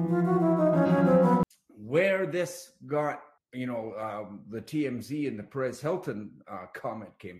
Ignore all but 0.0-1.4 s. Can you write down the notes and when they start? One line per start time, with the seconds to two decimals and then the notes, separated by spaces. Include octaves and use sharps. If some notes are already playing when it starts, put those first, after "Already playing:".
Already playing: E3 F3
0.09 F4
0.25 F#4
0.41 E4
0.57 D#4
0.73 F3 C#4
0.86 F#3 C#4
0.98 F3
1.05 C4
1.22 B3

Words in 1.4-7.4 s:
where this got, you know, um, the TMZ and the Perez Hilton uh, comment came